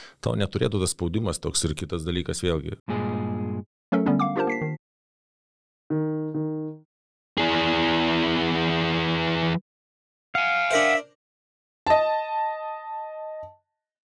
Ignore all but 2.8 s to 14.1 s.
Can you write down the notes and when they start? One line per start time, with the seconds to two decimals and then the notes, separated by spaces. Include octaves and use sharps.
2.88 G2 A#2 G#3 G#4
3.92 F#3 A3 C#4 A4 A#4 E5
4.06 D3 G3 B3 C#4 D4
4.19 F5 F#5 D6
4.36 D4 F4 G4 A#4 C5 A5
4.47 A#3 B6 C7
4.61 D#3
5.90 D#3
6.34 D#3
7.38 E3 G#4
10.35 F5 F#5 G#5
10.71 D4 A#4 C5 E5
11.87 D#5 A5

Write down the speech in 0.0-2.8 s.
tau neturėtų tas spaudimas toks ir kitas dalykas vėlgi.